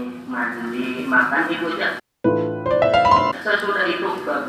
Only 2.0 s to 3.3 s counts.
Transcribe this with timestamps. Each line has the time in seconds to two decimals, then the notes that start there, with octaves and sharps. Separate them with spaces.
2.24 A2 E3 A3 D4 F4 B4
2.66 C5
2.71 D5
2.82 E5
2.94 F5
3.05 B5
3.11 C6
3.17 B5